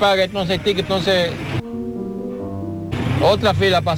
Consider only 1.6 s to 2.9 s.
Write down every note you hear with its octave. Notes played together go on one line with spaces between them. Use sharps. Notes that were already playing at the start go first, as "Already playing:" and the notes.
Already playing: A#3
B2
G3
B3
G2
E3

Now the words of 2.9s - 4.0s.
otra fila para